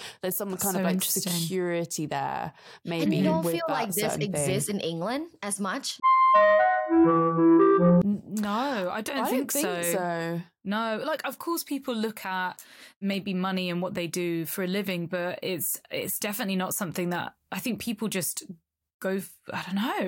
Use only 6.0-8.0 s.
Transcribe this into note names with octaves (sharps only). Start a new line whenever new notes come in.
C6
D#5
F#5
E4
E3
E4
G4
F3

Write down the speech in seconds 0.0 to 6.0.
there's some kind so of like security there. Maybe And you don't feel like this certain thing. exists in England as much?